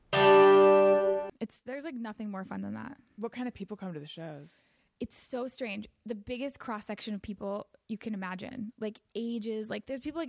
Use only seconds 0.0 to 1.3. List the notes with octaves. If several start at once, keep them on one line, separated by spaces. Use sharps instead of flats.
G3 D4 G4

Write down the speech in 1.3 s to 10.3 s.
It's there's like nothing more fun than that. What kind of people come to the shows? It's so strange. The biggest cross section of people you can imagine, like ages, like there's people like